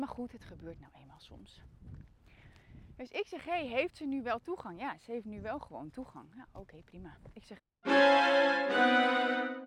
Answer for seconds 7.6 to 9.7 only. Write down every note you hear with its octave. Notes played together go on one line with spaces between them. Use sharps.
C#4 E4 C5 F5 G#5 A5
B3 C4 D#4 B4 F#5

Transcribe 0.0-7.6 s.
Maar goed, het gebeurt nou eenmaal soms. Dus ik zeg, hey, heeft ze nu wel toegang? Ja, ze heeft nu wel gewoon toegang. Ja, oké, prima. Ik zeg,